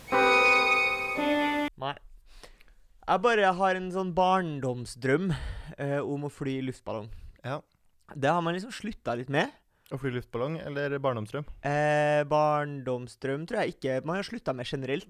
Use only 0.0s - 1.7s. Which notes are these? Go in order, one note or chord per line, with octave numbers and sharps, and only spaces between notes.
C4 G4 B4 D#6 C#7
D4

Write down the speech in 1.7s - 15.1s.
Nei. Jeg bare har en sånn barndomsdrøm eh, om å fly luftballong. Ja. Det har man liksom slutta litt med. Å fly luftballong eller barndomsdrøm? Eh, barndomsdrøm tror jeg ikke man har slutta med generelt.